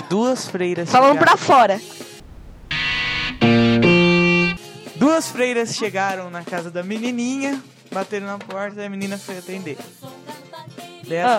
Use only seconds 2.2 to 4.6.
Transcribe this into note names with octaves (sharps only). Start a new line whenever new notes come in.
D#3 B3
A#2 G3
F3 G4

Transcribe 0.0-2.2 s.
Duas freiras Falando chegaram, pra fora.